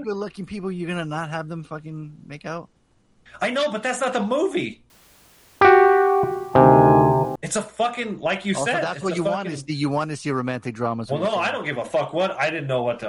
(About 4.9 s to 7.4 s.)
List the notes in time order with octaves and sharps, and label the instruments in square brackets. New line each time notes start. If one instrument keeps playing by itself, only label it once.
[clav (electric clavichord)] F#4 G4
[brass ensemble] D2 D#3 G#5 [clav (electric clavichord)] C3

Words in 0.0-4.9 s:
Good looking people, you're gonna not have them fucking make out. I know, but that's not the movie.